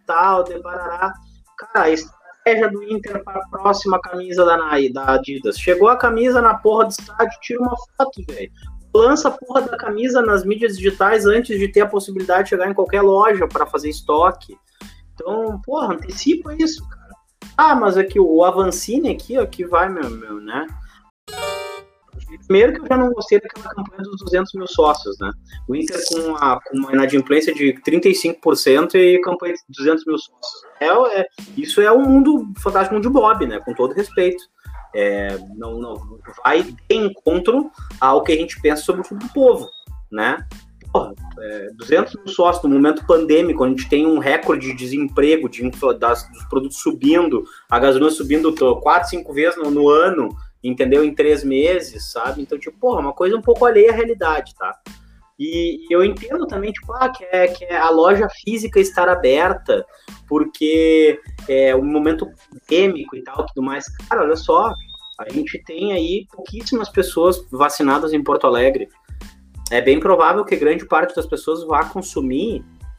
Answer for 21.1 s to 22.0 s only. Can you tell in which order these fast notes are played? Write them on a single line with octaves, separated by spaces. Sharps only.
G#4 F#5 A#4 D5 G4